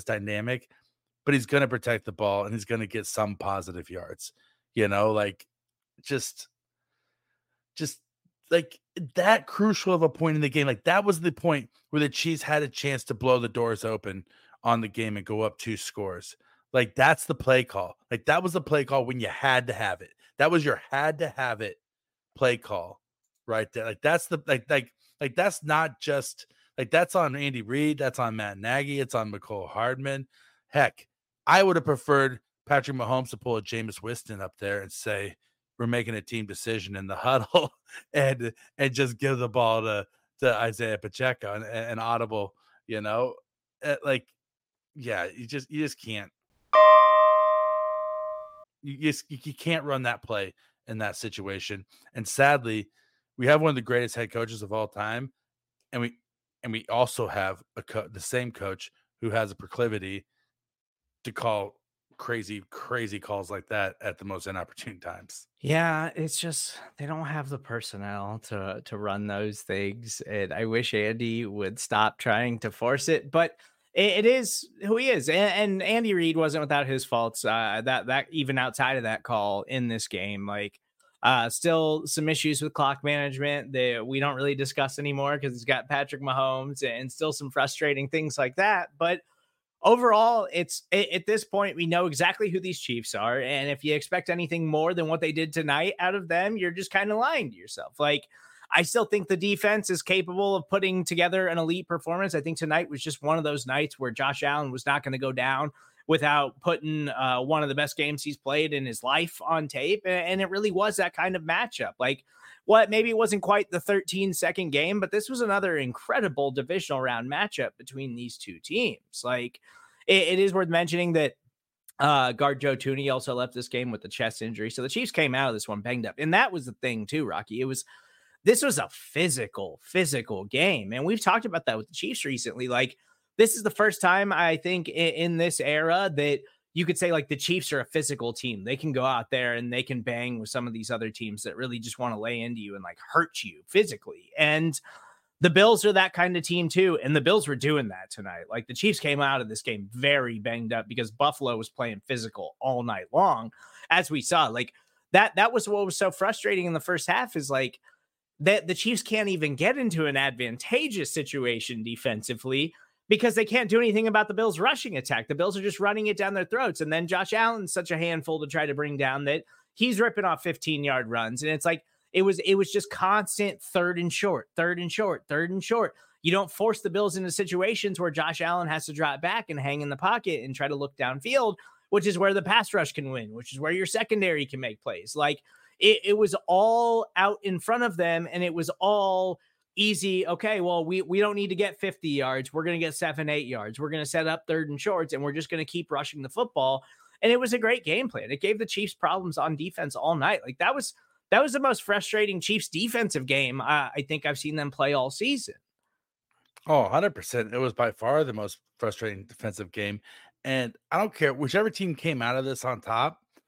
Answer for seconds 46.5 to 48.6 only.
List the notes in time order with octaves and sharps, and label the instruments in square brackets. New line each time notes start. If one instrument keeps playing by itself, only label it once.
[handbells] D#5 C6 D6